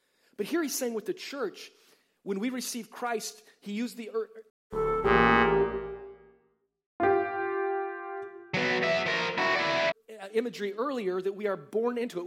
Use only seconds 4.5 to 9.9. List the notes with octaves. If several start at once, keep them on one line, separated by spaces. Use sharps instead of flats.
D1 A4
A1 A#2 G4 G#4
F4 G4
F#3 B3
B3 E5
F3 A#4
E4 F#4
E4 D5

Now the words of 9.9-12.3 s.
imagery earlier that we are born into it.